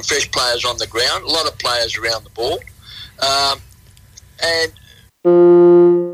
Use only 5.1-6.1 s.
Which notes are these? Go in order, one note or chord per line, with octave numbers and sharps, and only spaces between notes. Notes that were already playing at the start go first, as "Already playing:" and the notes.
F3